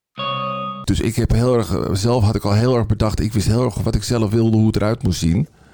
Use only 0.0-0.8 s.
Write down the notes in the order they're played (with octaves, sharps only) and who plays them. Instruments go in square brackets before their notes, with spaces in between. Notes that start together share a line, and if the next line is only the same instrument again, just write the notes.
[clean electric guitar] C2 C#5 [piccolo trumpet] D#6